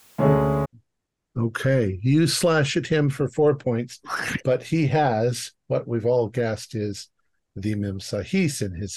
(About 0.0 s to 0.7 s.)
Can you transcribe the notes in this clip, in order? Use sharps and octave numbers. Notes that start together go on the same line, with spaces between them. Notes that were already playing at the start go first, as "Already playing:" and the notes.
D2 D3 G#3 C#4 G#4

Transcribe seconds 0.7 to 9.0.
Okay. You slash at him for four points, but he has what we've all guessed is the Mimsahis in his